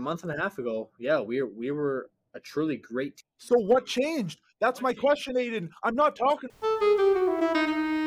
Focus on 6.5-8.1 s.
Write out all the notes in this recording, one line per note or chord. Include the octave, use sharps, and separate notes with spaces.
A4
G#4
G4
F#4
E4
E4
D#4
D#4